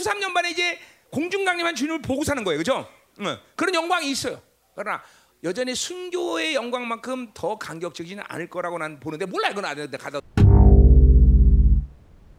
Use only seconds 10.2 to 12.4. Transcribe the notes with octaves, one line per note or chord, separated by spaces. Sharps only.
G1 C2